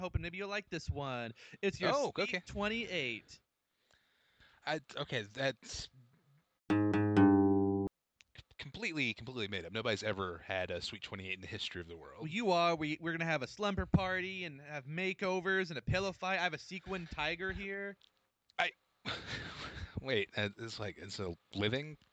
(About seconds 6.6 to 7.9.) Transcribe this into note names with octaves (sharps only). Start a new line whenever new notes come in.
G#2
G#2
G2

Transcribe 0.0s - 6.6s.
Hoping maybe you'll like this one. It's your Oh, okay. 28. I, okay, that's